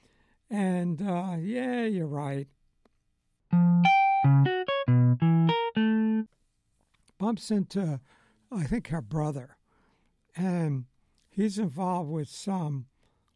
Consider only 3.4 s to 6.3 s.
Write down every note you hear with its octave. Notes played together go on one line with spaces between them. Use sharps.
F3
G5
C#3
F#4
C#5
B2
E3
A#4
A3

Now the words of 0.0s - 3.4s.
And uh, yeah, you're right.